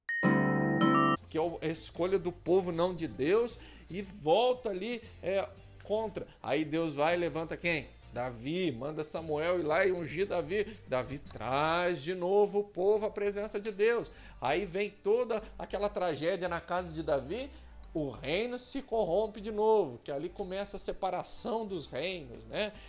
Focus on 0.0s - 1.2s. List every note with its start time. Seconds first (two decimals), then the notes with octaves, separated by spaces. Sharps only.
0.09 A#6
0.23 D2 D3 G3 C4 E4
0.81 D2 D3 G3 C4 E4 E6
0.95 D6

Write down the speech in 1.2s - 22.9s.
Que é a escolha do povo não de Deus e volta ali é, contra. Aí Deus vai e levanta quem? Davi, manda Samuel ir lá e ungir Davi. Davi traz de novo o povo à presença de Deus. Aí vem toda aquela tragédia na casa de Davi o reino se corrompe de novo, que ali começa a separação dos reinos, né?